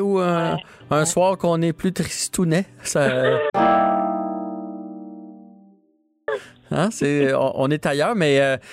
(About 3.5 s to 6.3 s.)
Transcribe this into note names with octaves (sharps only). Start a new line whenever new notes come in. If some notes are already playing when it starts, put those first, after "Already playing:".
G3 A#3 D#4 E4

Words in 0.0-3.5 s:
Ou un, Ouais. un soir qu'on est plus tristounet. Ça,